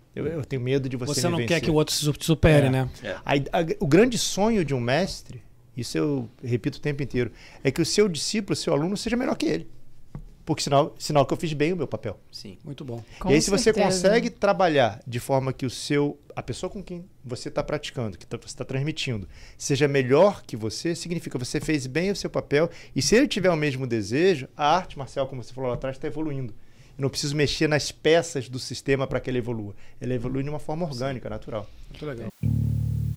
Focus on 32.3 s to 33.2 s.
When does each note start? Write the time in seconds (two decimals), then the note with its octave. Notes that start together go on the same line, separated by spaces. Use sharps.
32.43 D1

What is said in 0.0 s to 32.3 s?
Eu, eu tenho medo de você Você, não quer que o outro se su- supere, É. né? É. A- a- o grande sonho de um mestre, isso eu repito o tempo inteiro, é que o seu discípulo, o seu aluno, seja melhor que ele. Porque sinal, sinal que eu fiz bem o meu papel. Sim. Muito bom. Com e aí, se você certeza. consegue trabalhar de forma que o seu. a pessoa com quem você está praticando, que tá- você está transmitindo, seja melhor que você, significa que você fez bem o seu papel. E se ele tiver o mesmo desejo, a arte marcial, como você falou lá atrás, está evoluindo. Eu não preciso mexer nas peças do sistema para que ele evolua. Ele evolui de uma forma orgânica, natural. Muito legal.